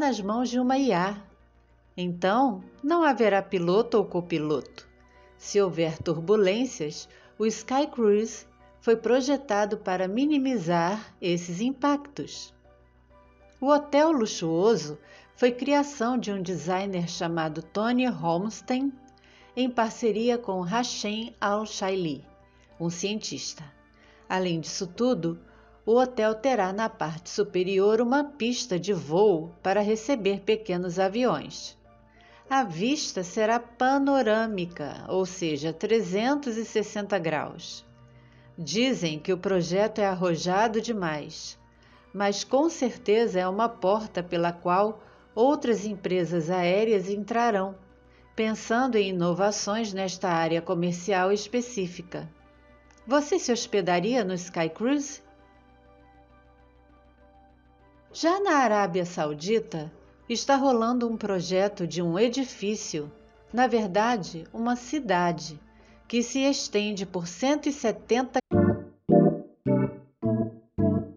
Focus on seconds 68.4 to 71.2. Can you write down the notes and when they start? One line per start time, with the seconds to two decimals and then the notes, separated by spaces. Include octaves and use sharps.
68.51 G2 F3 A3 D4 F4
69.09 E3 G3 A#3 D4 F4
69.66 C3 G3 D4 A4
70.22 A#2 A3 E4
70.78 G2 D3 A3 E4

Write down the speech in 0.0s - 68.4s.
nas mãos de uma IA. Então, não haverá piloto ou copiloto. Se houver turbulências, o Sky Cruise foi projetado para minimizar esses impactos. O hotel luxuoso foi criação de um designer chamado Tony Holmstein, em parceria com Hashem Al-Shaili, um cientista. Além disso tudo, o hotel terá na parte superior uma pista de voo para receber pequenos aviões. A vista será panorâmica, ou seja, 360 graus. Dizem que o projeto é arrojado demais, mas com certeza é uma porta pela qual outras empresas aéreas entrarão, pensando em inovações nesta área comercial específica. Você se hospedaria no Sky Cruise? Já na Arábia Saudita, está rolando um projeto de um edifício, na verdade, uma cidade, que se estende por 170